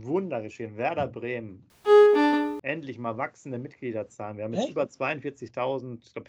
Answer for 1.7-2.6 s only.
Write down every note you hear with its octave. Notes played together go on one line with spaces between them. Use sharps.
G#4
D4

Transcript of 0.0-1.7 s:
Wunder geschehen. Werder Bremen,